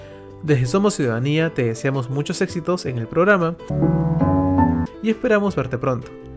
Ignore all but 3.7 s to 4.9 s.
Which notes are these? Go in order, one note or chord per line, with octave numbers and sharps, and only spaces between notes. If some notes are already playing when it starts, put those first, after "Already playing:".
Already playing: D2 F#3
E3
F#2
E2 A5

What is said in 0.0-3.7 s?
Desde Somos Ciudadanía te deseamos muchos éxitos en el programa